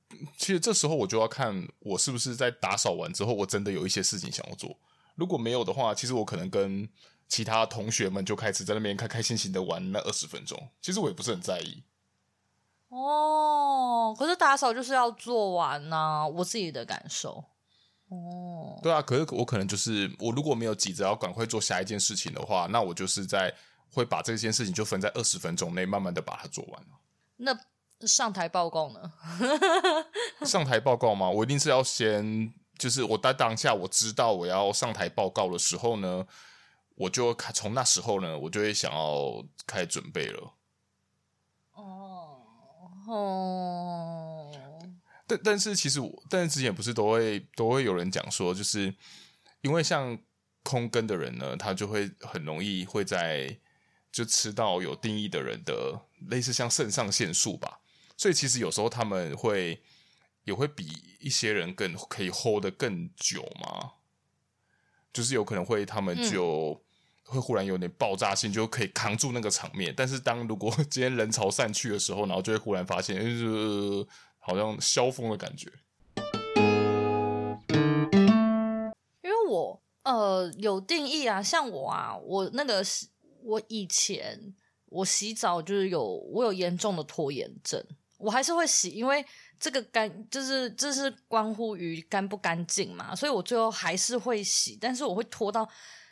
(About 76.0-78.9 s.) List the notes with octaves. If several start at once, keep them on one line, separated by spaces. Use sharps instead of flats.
D5
A4
G#2 B3 G#4 G#5
D3 D#3
G3 E5
A3